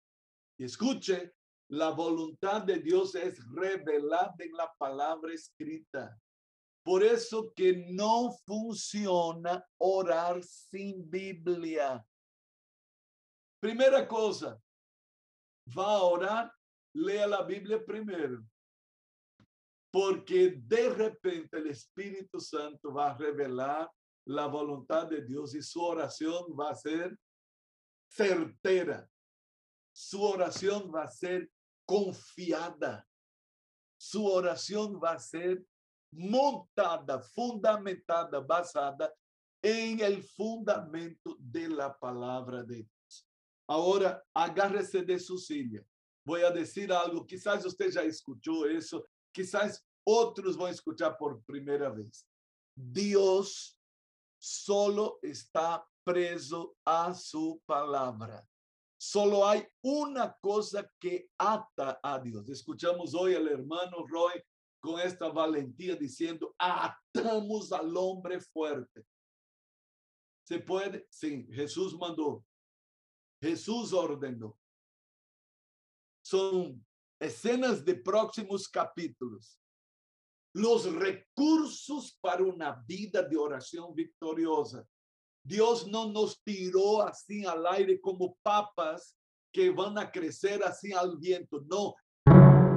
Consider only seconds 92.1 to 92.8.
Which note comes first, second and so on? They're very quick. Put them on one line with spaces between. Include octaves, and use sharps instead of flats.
C#3 E3 F#3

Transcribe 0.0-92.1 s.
Escuche, la voluntad de Dios es revelada en la palabra escrita. Por eso que no funciona orar sin Biblia. Primera cosa, va a orar, lea la Biblia primero. porque de repente o Espírito Santo vai revelar a vontade de Deus e sua oração vai ser certeira. Sua oração vai ser confiada. Sua oração vai ser montada, fundamentada, basada em el fundamento de la palavra de Deus. Agora, agárrese de sua silla. Vou a dizer algo, quizás você já escutou isso, quizás otros van a escuchar por primera vez. Dios solo está preso a su palabra. Solo hay una cosa que ata a Dios. Escuchamos hoy al hermano Roy con esta valentía diciendo, atamos al hombre fuerte. ¿Se puede? Sí, Jesús mandó. Jesús ordenó. Son escenas de próximos capítulos, los recursos para una vida de oración victoriosa. Dios no nos tiró así al aire como papas que van a crecer así al viento. No,